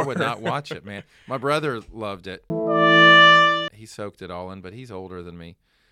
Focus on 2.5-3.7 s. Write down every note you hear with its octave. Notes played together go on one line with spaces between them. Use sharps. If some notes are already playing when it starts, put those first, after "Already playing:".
Already playing: E3 A3 E4
D5